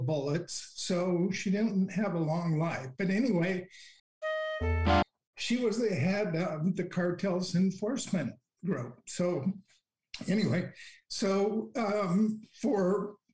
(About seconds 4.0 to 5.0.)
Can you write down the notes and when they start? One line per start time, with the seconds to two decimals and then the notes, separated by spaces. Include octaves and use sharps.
4.22 D#5
4.61 E2 A4
4.87 G3 A3 D4 F4 F#5